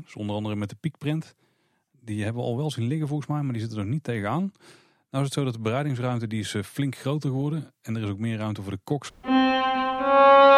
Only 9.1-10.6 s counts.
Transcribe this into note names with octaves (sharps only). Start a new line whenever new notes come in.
C4
C#4